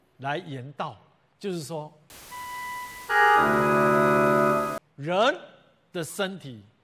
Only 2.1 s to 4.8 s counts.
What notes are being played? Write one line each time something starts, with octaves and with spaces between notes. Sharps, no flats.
B5
G4 G#4 A#4 G#5 A#5 F#6
D2 C3 D4 E4 D#6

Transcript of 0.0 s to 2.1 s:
来言道，就是说